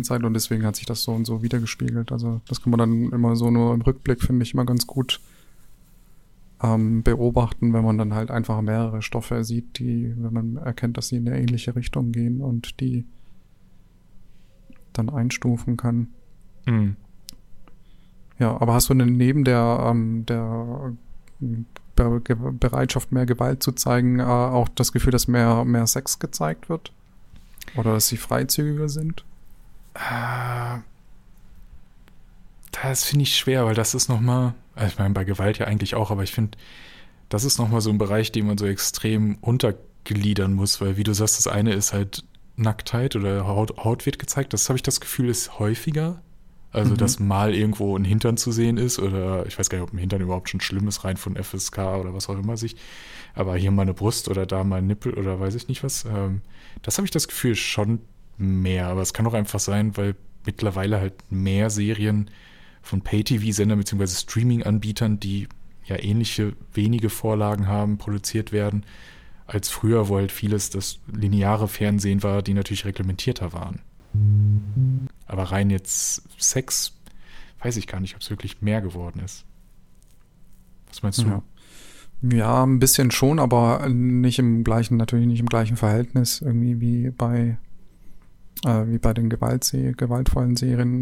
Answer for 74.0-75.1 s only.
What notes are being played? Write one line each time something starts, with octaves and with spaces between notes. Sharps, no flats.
G#2
C3